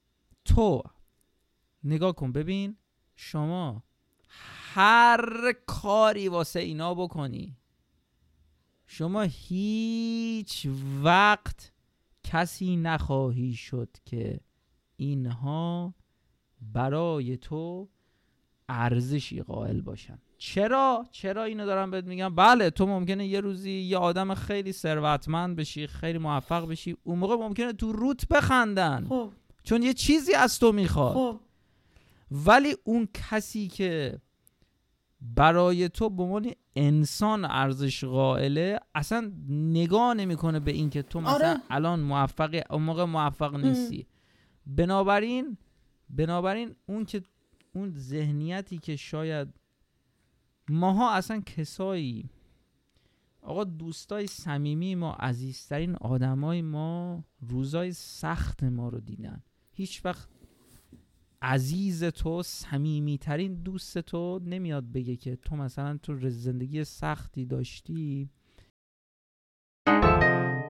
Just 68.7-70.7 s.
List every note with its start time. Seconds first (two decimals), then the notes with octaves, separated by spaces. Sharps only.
69.87 G#2 G#3 D4 D#4 G#4 F#5
70.02 G1 D#2 D3 F3 E5 A5 C#6 E6
70.21 C3 D#5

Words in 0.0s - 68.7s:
تو نگاه کن. ببین شما هر کاری واسه اینا بکنی شما هیچ وقت کسی نخواهی شد که اینها برای تو ارزشی قائل باشن. چرا؟ چرا اینو دارم بهت میگم؟ بله تو ممکنه یه روزی یه آدم خیلی ثروتمند بشی خیلی موفق بشی اون موقع ممکنه تو روت بخندن. خب. چون یه چیزی از تو می‌خواد. خب. ولی اون کسی که برای تو به عنوان انسان ارزش قائله اصلا نگاه نمی‌کنه به اینکه تو مثلا آره. الان موفقی اون موقع موفق نیستی. بنابراین بنابراین اون که اون ذهنیتی که شاید ماها اصلا کسایی آقا دوستای صمیمی ما عزیزترین آدمای ما روزای سخت ما رو دیدن. هیچ وقت عزیز تو صمیمیترین دوست تو نمیاد بگه که تو مثلا تو زندگی سختی داشتی